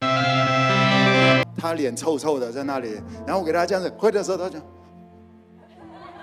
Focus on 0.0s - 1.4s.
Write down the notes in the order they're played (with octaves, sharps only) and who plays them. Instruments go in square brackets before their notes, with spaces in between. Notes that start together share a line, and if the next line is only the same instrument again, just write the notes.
[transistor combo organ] C3 E5
F5
C3
E5
C3
G3
C3 D5
D5
C4
E4